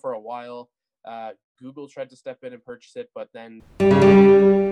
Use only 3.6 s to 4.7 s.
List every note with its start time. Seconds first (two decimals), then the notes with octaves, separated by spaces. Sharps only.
3.80 G3
3.91 C#3
4.02 G3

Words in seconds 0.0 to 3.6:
for a while uh, google tried to step in and purchase it but then